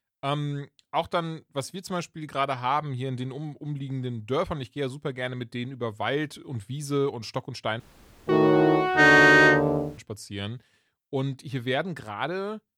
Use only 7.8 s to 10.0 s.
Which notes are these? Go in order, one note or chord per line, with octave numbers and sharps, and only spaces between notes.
A2 D#3 F#4
D#2 D3 D#4